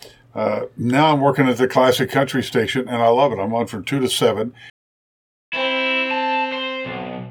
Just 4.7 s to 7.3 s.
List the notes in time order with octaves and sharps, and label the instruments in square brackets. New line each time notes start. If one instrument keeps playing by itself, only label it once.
[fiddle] C4 [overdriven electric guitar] E4
[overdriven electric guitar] A5
C5
B1